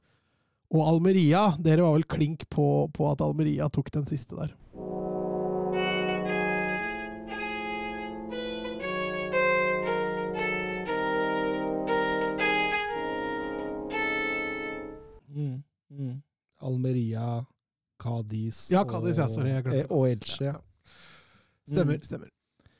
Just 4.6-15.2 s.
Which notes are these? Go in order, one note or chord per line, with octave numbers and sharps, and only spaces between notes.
G#2 D#3 F#3 B3
F#4
G#4
A2 F3 A3
G#4
B4
G#2 D#3 F#3 C#5
C5
A#4
A4
D#3 G3 C4 D#4 A#4
A#4
G#4
C#3 F3 G#3 C4 D#4 A#4
A4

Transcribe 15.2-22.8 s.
Mm, mm. Almeria, Cádiz ja, Cádiz, ja, sorry, og Elche. Ja. Stemmer. stemmer.